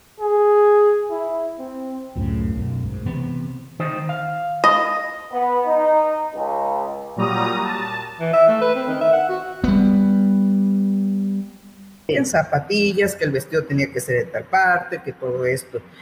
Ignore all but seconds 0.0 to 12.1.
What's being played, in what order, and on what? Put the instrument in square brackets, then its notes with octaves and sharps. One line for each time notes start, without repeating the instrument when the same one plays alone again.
[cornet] G#4
E4
C4
[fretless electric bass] C#2 F#2 A2 C#3
B1 F#2
G#2
C3 E3 B3
[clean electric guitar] D#3 D#4 C5
F5
[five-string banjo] D#5
[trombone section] B3
D#4
C#2
[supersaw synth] A#2 F#3 G3 A#5 D#6
A5
[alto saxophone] E3
E5
A3
B4
C4
D#3
E5
F#5
F#4
[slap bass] G3 B3